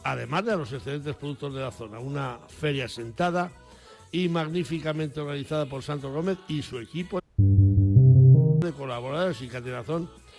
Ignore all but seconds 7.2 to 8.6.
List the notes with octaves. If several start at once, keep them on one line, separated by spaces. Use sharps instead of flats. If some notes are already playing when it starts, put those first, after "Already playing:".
G2
G2
G2
C3
C3
D#3